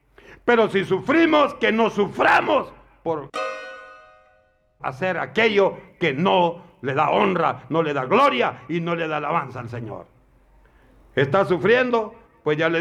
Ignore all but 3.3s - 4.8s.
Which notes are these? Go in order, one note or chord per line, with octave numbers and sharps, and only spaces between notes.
C5 D#5 F#5